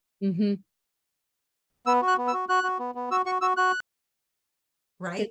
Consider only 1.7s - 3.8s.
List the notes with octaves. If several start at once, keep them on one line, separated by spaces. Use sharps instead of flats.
B3 E6
F#4
F#6
B3
E6
F#4
F#4 F#6
F#4
B3
B3
F#4 E6
F#4 C#6
F#4 E6
F#4 F#6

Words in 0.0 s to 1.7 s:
Mm-hmm.